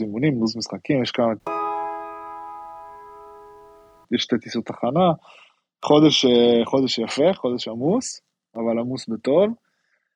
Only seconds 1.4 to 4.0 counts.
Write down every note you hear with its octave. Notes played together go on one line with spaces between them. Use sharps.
E4 G#4 D#6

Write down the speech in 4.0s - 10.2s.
יש שתי טיסות תחנה. חודש, אה, חודש יפה, חודש עמוס, אבל עמוס בטוב.